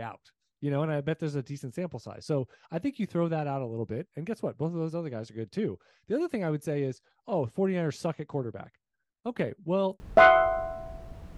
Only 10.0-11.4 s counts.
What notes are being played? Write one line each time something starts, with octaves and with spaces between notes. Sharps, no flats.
E5 F#5 C6 D#6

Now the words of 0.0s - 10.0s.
out you know, and I bet there's a decent sample size. So I think you throw that out a little bit. And guess what? Both of those other guys are good too. The other thing I would say is, oh, 49ers suck at quarterback. Okay, well,